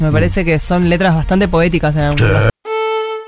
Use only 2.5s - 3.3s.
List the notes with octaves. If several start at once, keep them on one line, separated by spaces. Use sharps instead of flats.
A4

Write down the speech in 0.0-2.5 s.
Me parece que son letras bastante poéticas en algunos Sí.